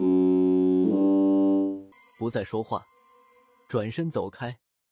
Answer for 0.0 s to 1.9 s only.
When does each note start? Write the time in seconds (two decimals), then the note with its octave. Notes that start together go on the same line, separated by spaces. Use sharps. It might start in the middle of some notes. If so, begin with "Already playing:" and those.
Already playing: F#2
0.84 A2
0.91 G2